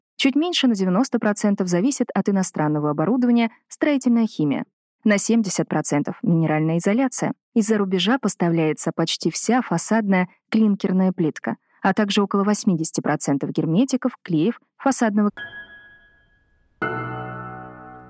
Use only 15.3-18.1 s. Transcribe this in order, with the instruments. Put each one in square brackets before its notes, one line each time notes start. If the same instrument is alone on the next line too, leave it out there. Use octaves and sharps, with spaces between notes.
[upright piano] G#6 G7
B1 A4 E6 F#6 C7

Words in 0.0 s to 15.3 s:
Чуть меньше на 90% зависит от иностранного оборудования строительная химия. На 70% минеральная изоляция. Из-за рубежа поставляется почти вся фасадная клинкерная плитка, а также около 80% герметиков, клеев, фасадного